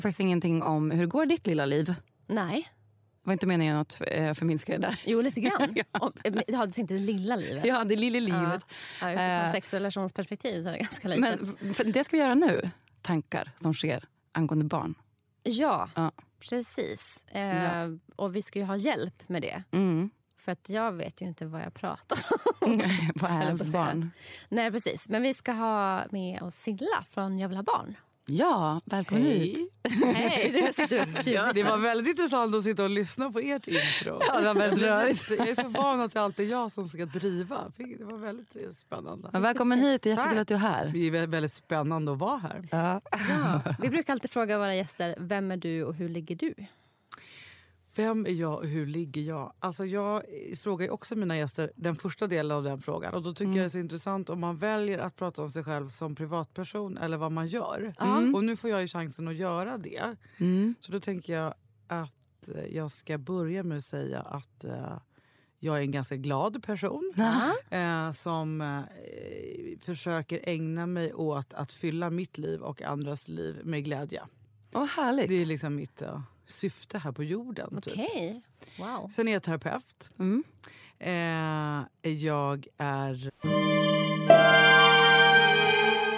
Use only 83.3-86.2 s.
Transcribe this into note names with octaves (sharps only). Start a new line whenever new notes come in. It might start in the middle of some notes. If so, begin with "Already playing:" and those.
D#3 G3 G#3 D5 C6
A#4 E5 G5 C6 D6 F6 G6
A3 G#4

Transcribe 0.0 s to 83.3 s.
faktiskt ingenting om hur går ditt lilla liv? Nej. Det var inte meningen att eh, förminska det där. Jo, lite grann. Eh, ja, du tänkte det lilla livet. Ja, det lilla livet. Ja, utifrån Eh, sex och relationsperspektiv så är det ganska litet. Men för det ska vi göra nu. Tankar som sker angående barn. ja, Ja. precis. Ja. Och vi ska ju ha hjälp med det. Mm. För att jag vet ju inte vad jag pratar om. Vad är ens att säga. barn? Nej, precis. Men vi ska ha med oss Silla från Jag vill ha barn. Ja, välkommen hit. Hej, du sitter och tjuvar. Det var väldigt intressant att sitta och lyssna på ert intro. Ja, det var väldigt rörigt. Jag är så van att det alltid är jag som ska driva. Det var väldigt spännande. Ja, välkommen hit, det är jättekul att du är här. Det är väldigt spännande att vara här. Ja. Ja. Vi brukar alltid fråga våra gäster, vem är du och hur ligger du? Vem är jag och hur ligger jag? Alltså jag frågar också mina gäster den första delen av den frågan. Och då tycker jag det är så intressant om man väljer att prata om sig själv som privatperson eller vad man gör. Och nu får jag ju chansen att göra det. Så då tänker jag att eh, jag ska börja med att säga att eh, jag är en ganska glad person. Eh, som eh, försöker ägna mig åt att fylla mitt liv och andras liv med glädje. Vad härligt. Det är liksom mitt eh, syfte här på jorden. Typ. Okej. Wow. Sen är jag terapeut. Eh, jag är